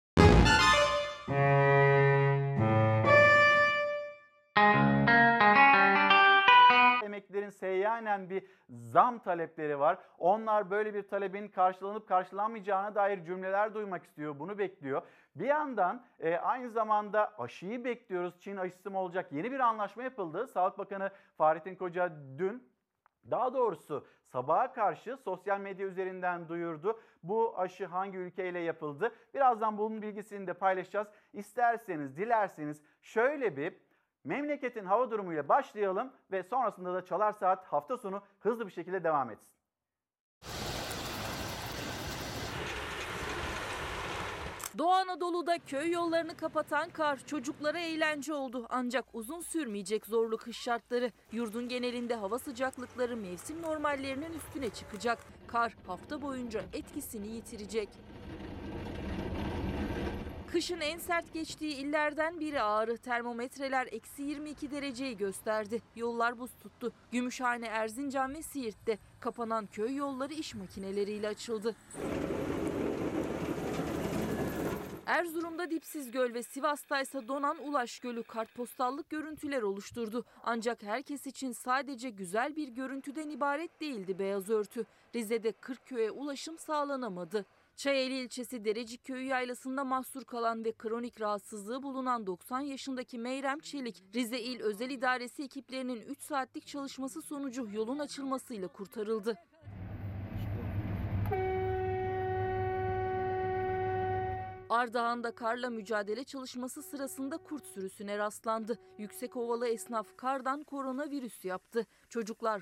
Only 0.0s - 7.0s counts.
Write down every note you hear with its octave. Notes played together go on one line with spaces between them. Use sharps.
E2 G2 G#4
A#1
A5 F6 F#6
C6 D#6 A6
D5
C#3
A2
D5
G#3
C#2
A#3
G#3
C#4
G3
D4
G4
B4
B3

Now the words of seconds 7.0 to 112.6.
emeklilerin seyyanen bir zam talepleri var. Onlar böyle bir talebin karşılanıp karşılanmayacağına dair cümleler duymak istiyor. Bunu bekliyor. Bir yandan e, aynı zamanda aşıyı bekliyoruz. Çin aşısı mı olacak? Yeni bir anlaşma yapıldı. Sağlık Bakanı Fahrettin Koca dün daha doğrusu sabaha karşı sosyal medya üzerinden duyurdu. Bu aşı hangi ülkeyle yapıldı? Birazdan bunun bilgisini de paylaşacağız. İsterseniz, dilerseniz şöyle bir memleketin hava durumuyla başlayalım ve sonrasında da Çalar Saat hafta sonu hızlı bir şekilde devam etsin. Doğu Anadolu'da köy yollarını kapatan kar çocuklara eğlence oldu. Ancak uzun sürmeyecek zorlu kış şartları. Yurdun genelinde hava sıcaklıkları mevsim normallerinin üstüne çıkacak. Kar hafta boyunca etkisini yitirecek. Kışın en sert geçtiği illerden biri Ağrı. Termometreler eksi 22 dereceyi gösterdi. Yollar buz tuttu. Gümüşhane, Erzincan ve Siirt'te kapanan köy yolları iş makineleriyle açıldı. Erzurum'da Dipsiz Göl ve Sivas'ta ise donan Ulaş Gölü kartpostallık görüntüler oluşturdu. Ancak herkes için sadece güzel bir görüntüden ibaret değildi beyaz örtü. Rize'de Kırkköy'e ulaşım sağlanamadı. Çayeli ilçesi Derecik Köyü yaylasında mahsur kalan ve kronik rahatsızlığı bulunan 90 yaşındaki Meyrem Çelik, Rize İl Özel İdaresi ekiplerinin 3 saatlik çalışması sonucu yolun açılmasıyla kurtarıldı. Ardahan'da karla mücadele çalışması sırasında kurt sürüsüne rastlandı. Yüksekovalı esnaf kardan koronavirüs yaptı. Çocuklar